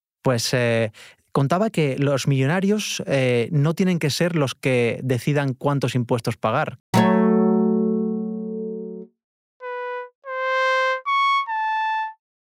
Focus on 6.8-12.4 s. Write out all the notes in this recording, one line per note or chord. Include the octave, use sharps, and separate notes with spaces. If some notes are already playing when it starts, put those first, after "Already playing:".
F#3 A3 C#5
B4
C5
C#6
A5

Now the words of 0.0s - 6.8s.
Pues eh, contaba que los millonarios eh, no tienen que ser los que decidan cuántos impuestos pagar,